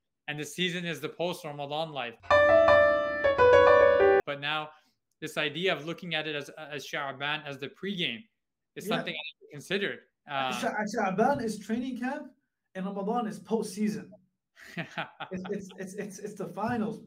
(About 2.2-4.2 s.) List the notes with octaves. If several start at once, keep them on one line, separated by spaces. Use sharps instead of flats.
D5
E5
D5
C#5
B4
C#5
D5
C#5
G4